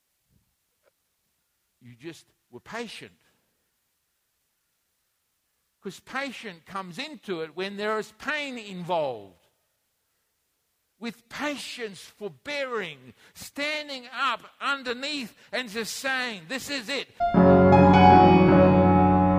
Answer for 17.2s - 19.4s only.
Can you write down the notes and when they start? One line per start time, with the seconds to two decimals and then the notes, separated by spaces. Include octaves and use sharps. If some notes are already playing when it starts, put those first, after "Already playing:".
Already playing: F5
17.34 F#2 C#3 F#3
17.72 F#2 D3 G3 G#5
17.93 F#5 G#5
18.10 E2 B2 F#3
18.48 F#2 D3 F#3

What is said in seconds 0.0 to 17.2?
you just were patient. Because patience comes into it when there is pain involved. With patience, forbearing, standing up underneath and just saying, This is it.